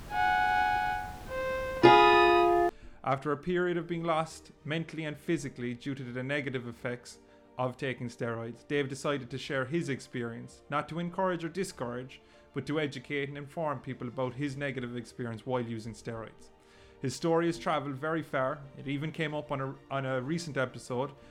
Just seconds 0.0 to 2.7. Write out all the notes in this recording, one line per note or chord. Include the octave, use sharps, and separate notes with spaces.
F#5 G#5
C5
F4 G#4 B5 D#6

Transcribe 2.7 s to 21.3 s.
After a period of being lost mentally and physically due to the negative effects of taking steroids, Dave decided to share his experience, not to encourage or discourage, but to educate and inform people about his negative experience while using steroids. His story has travelled very far. It even came up on a, on a recent episode